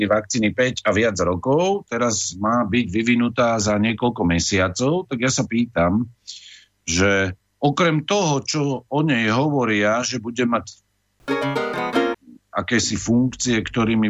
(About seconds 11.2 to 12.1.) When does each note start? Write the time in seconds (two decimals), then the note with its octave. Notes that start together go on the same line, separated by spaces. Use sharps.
11.28 C#4 G#4 A#4 C#5
11.41 C#3 D5
11.55 G#3 B3 G4 A#4
11.73 F3 G#3 B3
11.93 A#3 C4 C#4 F4 A#4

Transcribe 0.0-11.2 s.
vakcíny 5 a viac rokov, teraz má byť vyvinutá za niekoľko mesiacov, tak ja sa pýtam, že okrem toho, čo o nej hovoria, že bude mať